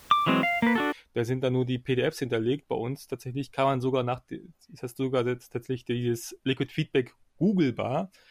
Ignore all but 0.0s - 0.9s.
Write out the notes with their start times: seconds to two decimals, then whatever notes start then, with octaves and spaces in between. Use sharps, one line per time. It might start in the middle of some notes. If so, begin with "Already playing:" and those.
0.11 D6
0.26 E3 F#3 G#3 C4
0.43 F5
0.62 A#3 B4
0.75 D4 F#4 A4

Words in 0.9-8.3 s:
Da sind da nur die PDFs hinterlegt. Bei uns tatsächlich kann man sogar nach, ist das sogar tatsächlich dieses Liquid Feedback googelbar.